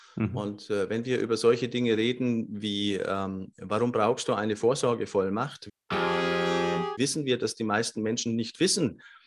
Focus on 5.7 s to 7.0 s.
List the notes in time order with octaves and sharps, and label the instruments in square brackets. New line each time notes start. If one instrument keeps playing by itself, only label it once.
[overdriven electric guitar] F2 [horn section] G4 G#4